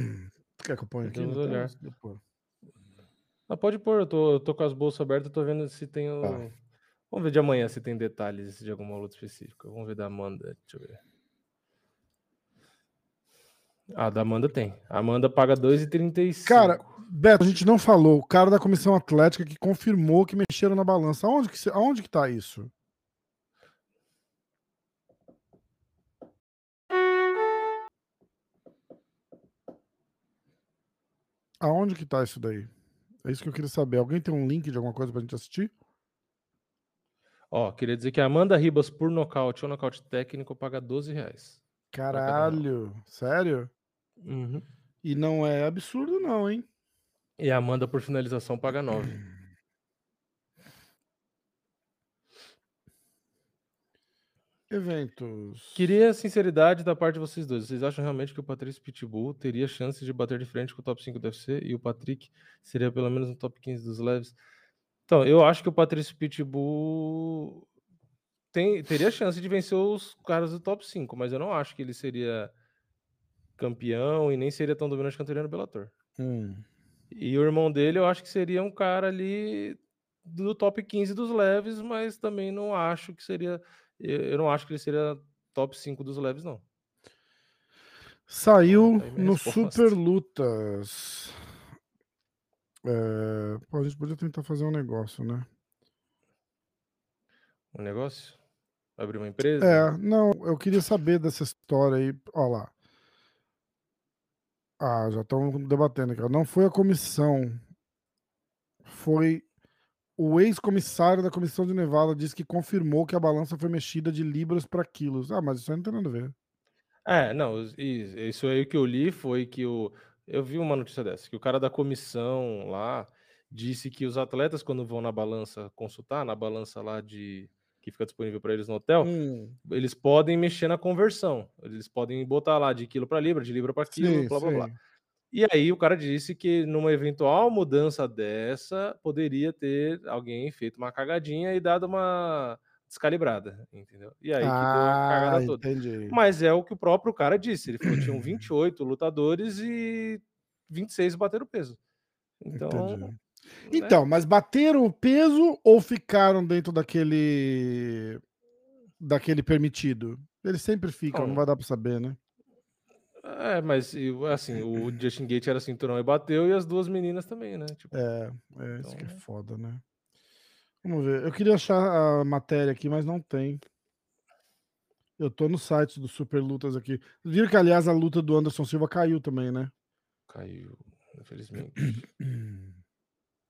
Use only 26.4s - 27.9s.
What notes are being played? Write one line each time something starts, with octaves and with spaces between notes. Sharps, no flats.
F#4
A4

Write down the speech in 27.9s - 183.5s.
Aonde que tá isso daí? É isso que eu queria saber. Alguém tem um link de alguma coisa pra gente assistir? Ó, queria dizer que a Amanda Ribas por nocaute ou nocaute técnico paga 12 reais. Caralho, sério? Uhum. E não é absurdo, não, hein? E a Amanda por finalização paga 9. Eventos. Queria a sinceridade da parte de vocês dois. Vocês acham realmente que o Patrício Pitbull teria chance de bater de frente com o top 5 do UFC e o Patrick seria pelo menos no top 15 dos leves? Então, eu acho que o Patrício Pitbull tem, teria chance de vencer os caras do top 5, mas eu não acho que ele seria campeão e nem seria tão dominante quanto ele no Bellator. Hum. E o irmão dele, eu acho que seria um cara ali do top 15 dos leves, mas também não acho que seria eu não acho que ele seria top 5 dos leves, não. Saiu no Super Lutas. É... Pô, a gente podia tentar fazer um negócio, né? Um negócio? Abrir uma empresa? É, não, eu queria saber dessa história aí. Olha lá. Ah, já estão debatendo aqui. Não foi a comissão. Foi o ex-comissário da Comissão de Nevada disse que confirmou que a balança foi mexida de libras para quilos. Ah, mas isso aí não tem nada a ver. É, não, isso aí que eu li foi que o. Eu vi uma notícia dessa, que o cara da comissão lá disse que os atletas, quando vão na balança consultar, na balança lá de que fica disponível para eles no hotel, hum. eles podem mexer na conversão. Eles podem botar lá de quilo para libra, de libra para quilo, sim, blá blá sim. blá. E aí o cara disse que numa eventual mudança dessa, poderia ter alguém feito uma cagadinha e dado uma descalibrada, entendeu? E aí ah, que deu a cagada ah, toda. Entendi. Mas é o que o próprio cara disse. Ele falou que tinham 28 lutadores e 26 bateram peso. Então. Né? Então, mas bateram o peso ou ficaram dentro daquele daquele permitido? Ele sempre fica, não, não vai dar pra saber, né? É, mas assim, o Justin Gate era cinturão e bateu, e as duas meninas também, né? Tipo, é, é isso que é então foda, né? Vamos ver. Eu queria achar a matéria aqui, mas não tem. Eu tô no site do Super Lutas aqui. Viram que, aliás, a luta do Anderson Silva caiu também, né? Caiu, infelizmente.